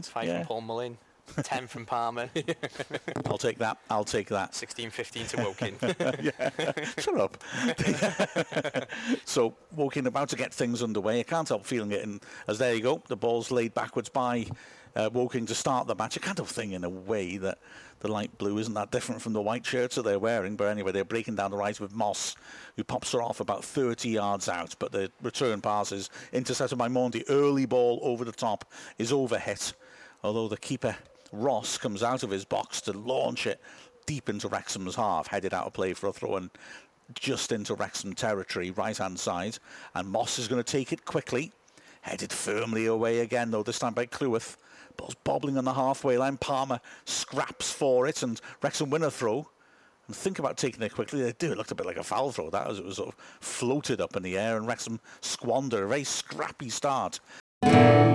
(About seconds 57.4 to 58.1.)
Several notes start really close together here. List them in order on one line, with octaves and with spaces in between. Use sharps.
B3 D3 E3 A#2